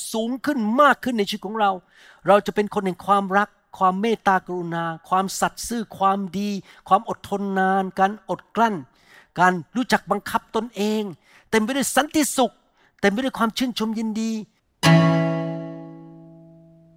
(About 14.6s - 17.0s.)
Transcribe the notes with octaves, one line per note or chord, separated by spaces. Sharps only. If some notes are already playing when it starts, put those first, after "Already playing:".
E3 C#4 B5